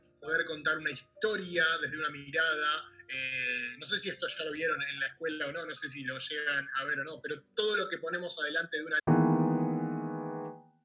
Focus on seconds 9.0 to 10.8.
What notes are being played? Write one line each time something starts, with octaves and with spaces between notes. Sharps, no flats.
D#3 E3 G#3 A#3 B3